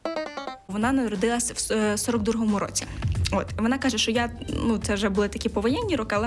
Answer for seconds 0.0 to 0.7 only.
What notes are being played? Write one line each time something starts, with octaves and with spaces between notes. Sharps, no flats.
E4
D#4
D4
C#4
C4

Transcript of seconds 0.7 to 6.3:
вона народилась в е, 42-му році. От і вона каже, що я ну це вже були такі повоєнні роки, але